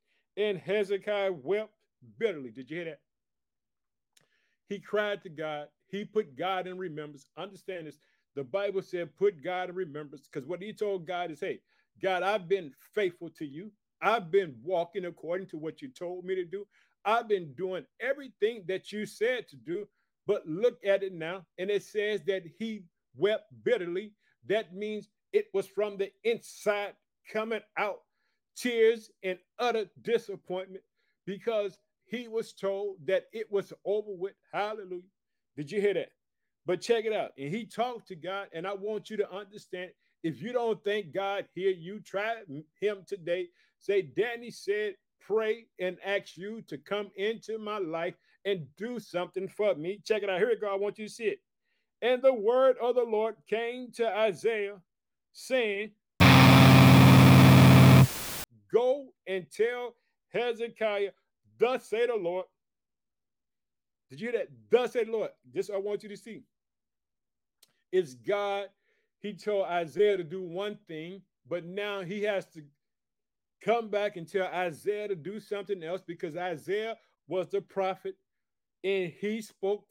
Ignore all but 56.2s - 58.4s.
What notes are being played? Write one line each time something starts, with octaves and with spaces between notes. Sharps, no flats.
F#2 C3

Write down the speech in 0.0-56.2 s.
And Hezekiah wept bitterly. Did you hear that? He cried to God. He put God in remembrance. Understand this. The Bible said, put God in remembrance, because what he told God is, hey, God, I've been faithful to you. I've been walking according to what you told me to do. I've been doing everything that you said to do. But look at it now. And it says that he wept bitterly. That means it was from the inside coming out, tears and utter disappointment because he was told that it was over with. Hallelujah. Did you hear that? But check it out. And he talked to God, and I want you to understand if you don't think God hear you, try him today. Say, Danny said, pray and ask you to come into my life and do something for me. Check it out. Here we go. I want you to see it. And the word of the Lord came to Isaiah saying,